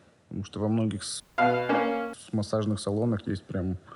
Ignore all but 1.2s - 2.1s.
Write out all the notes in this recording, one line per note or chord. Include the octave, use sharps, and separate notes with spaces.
B2 F5
A#3 C#4